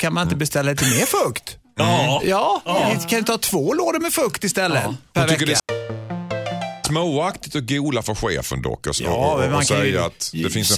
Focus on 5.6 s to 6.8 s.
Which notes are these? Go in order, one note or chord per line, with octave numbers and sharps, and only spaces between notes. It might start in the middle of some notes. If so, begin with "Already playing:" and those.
A2 A#4 D5
A2
F3
A2 C5 E5
D5 F5
F3
E5 G5